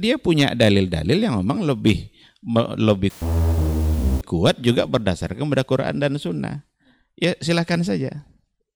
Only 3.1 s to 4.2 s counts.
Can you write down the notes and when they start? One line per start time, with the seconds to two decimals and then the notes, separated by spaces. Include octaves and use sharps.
3.22 E2
3.57 D#2
3.97 C2